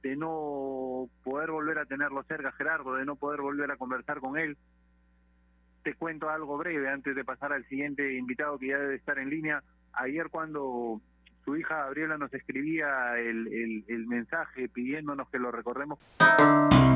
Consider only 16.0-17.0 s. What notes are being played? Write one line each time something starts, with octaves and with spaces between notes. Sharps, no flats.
D#4 E4
D3
C2